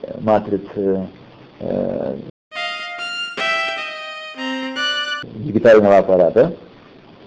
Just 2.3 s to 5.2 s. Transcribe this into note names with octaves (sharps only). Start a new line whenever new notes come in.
D#5 F5
F6
E5 G5
D#5
C4 A#5
D5 F#6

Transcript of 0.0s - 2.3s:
матрице э,